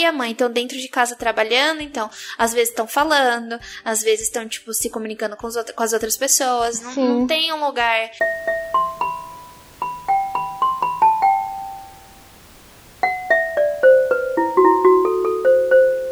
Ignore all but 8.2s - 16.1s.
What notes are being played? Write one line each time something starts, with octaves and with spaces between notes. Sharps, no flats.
E5
E5
C6
B5
B5
G5
B5
C6
B5
A5
G5
F#5
E5
D5
C5
B4
E4
F#4
E4
F#4
A4
A4
C5
C5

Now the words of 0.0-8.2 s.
a mãe estão dentro de casa trabalhando, então, às vezes estão falando, às vezes estão, tipo, se comunicando com, com as outras pessoas. Não, não tem um lugar